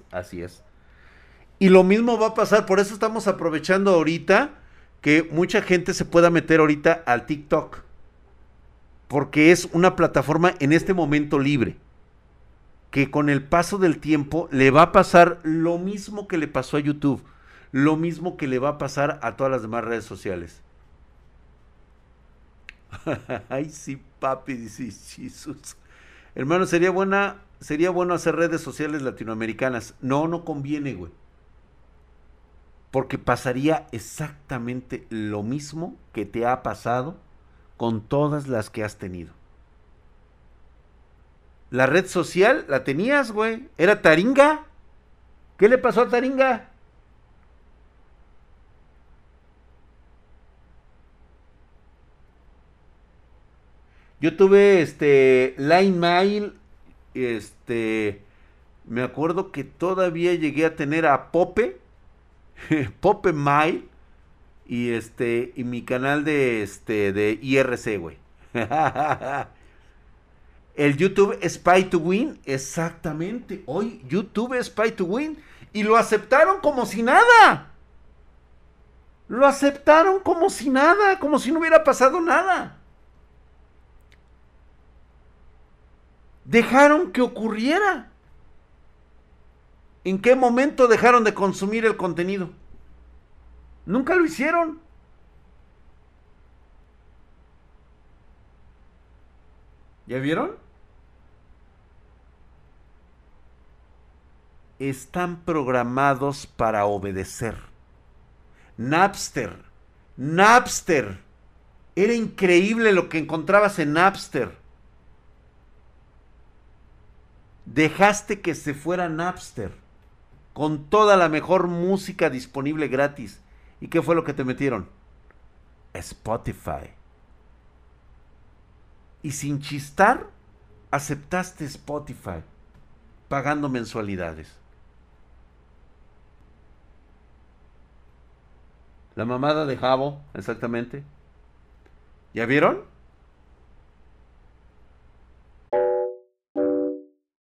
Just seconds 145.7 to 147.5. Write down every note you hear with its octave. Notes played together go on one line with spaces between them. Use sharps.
F#4 B4 D5 G#5
D4 F#4 B4 D5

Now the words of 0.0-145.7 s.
Así es. Y lo mismo va a pasar, por eso estamos aprovechando ahorita que mucha gente se pueda meter ahorita al TikTok. Porque es una plataforma en este momento libre que con el paso del tiempo le va a pasar lo mismo que le pasó a YouTube, lo mismo que le va a pasar a todas las demás redes sociales. Ay, sí, papi, dice Jesús. Hermano, sería buena, sería bueno hacer redes sociales latinoamericanas. No, no conviene, güey. Porque pasaría exactamente lo mismo que te ha pasado con todas las que has tenido. La red social la tenías, güey. Era Taringa. ¿Qué le pasó a Taringa? Yo tuve este Line Mail, este me acuerdo que todavía llegué a tener a Pope, Pope Mile y este y mi canal de este de IRC, güey. El YouTube Spy to Win, exactamente. Hoy YouTube Spy to Win y lo aceptaron como si nada. Lo aceptaron como si nada, como si no hubiera pasado nada. Dejaron que ocurriera. ¿En qué momento dejaron de consumir el contenido? Nunca lo hicieron. ¿Ya vieron? Están programados para obedecer. Napster. Napster. Era increíble lo que encontrabas en Napster. Dejaste que se fuera Napster con toda la mejor música disponible gratis. ¿Y qué fue lo que te metieron? Spotify. Y sin chistar, aceptaste Spotify, pagando mensualidades. La mamada de Jabo, exactamente. ¿Ya vieron?